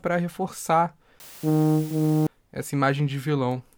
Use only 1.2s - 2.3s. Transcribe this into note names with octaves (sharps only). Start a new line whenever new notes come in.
D#3
D#3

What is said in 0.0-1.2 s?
para reforçar